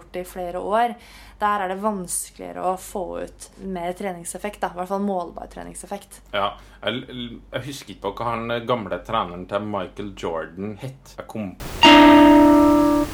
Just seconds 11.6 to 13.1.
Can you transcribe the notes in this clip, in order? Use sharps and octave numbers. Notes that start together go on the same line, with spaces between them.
D4 E4 A#5